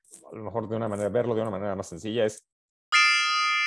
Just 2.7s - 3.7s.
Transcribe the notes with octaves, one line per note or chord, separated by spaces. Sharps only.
D#6 F6 A6 C7 D7 E7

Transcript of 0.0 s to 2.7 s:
a lo mejor de una manera, verlo de una manera más sencilla, es